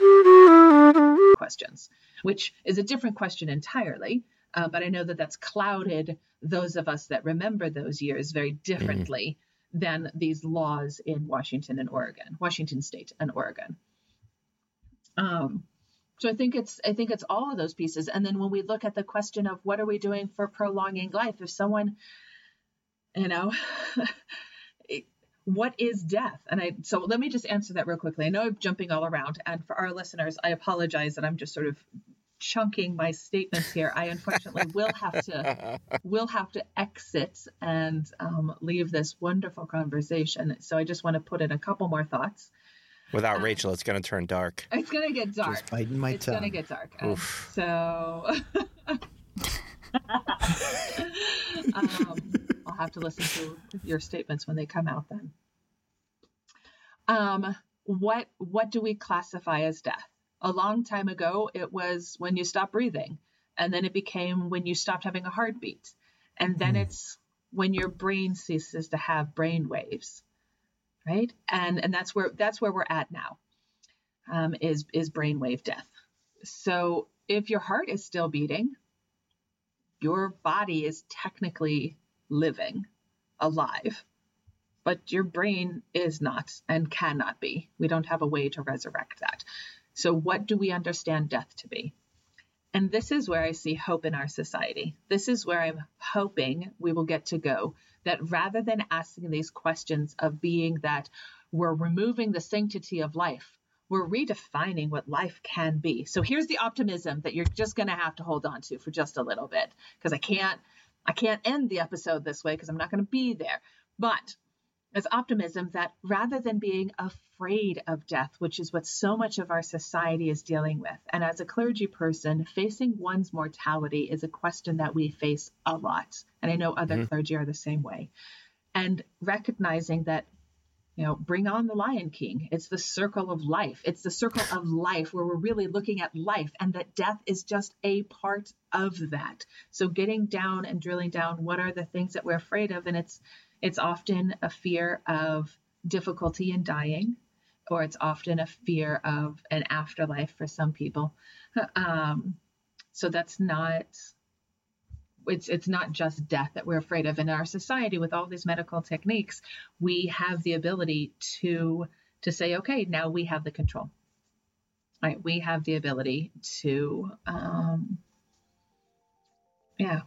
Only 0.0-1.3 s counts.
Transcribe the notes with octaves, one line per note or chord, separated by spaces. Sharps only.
G4
F#4
E4
D4
E4
D4
G4